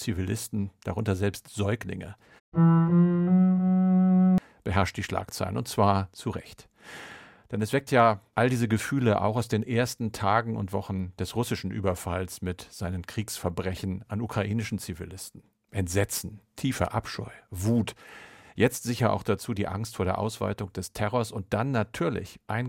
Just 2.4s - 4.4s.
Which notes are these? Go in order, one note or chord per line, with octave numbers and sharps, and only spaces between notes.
E3
F3
F#3
F#3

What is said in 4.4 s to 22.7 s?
beherrscht die Schlagzeilen und zwar zu Recht. Denn es weckt ja all diese Gefühle auch aus den ersten Tagen und Wochen des russischen Überfalls mit seinen Kriegsverbrechen an ukrainischen Zivilisten. Entsetzen, tiefer Abscheu, Wut, jetzt sicher auch dazu die Angst vor der Ausweitung des Terrors und dann natürlich ein